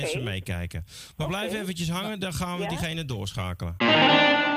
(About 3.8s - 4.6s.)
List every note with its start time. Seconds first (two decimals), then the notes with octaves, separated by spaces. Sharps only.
3.81 A#2
3.88 D#4
3.95 D#3
4.02 C4
4.09 D4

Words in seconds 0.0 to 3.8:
mensen meekijken. Maar blijf eventjes hangen. Dan gaan we Ja? diegene doorschakelen.